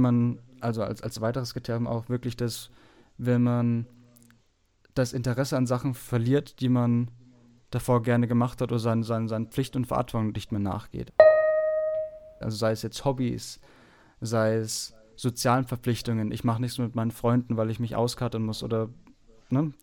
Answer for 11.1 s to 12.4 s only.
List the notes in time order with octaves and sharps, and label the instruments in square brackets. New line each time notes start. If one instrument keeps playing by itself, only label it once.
[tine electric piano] D#5